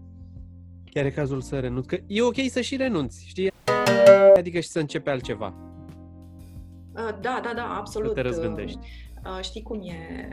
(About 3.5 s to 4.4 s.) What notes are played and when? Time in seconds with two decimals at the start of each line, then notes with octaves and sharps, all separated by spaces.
3.68 G#3 B3
3.86 G3 A#3
4.06 G3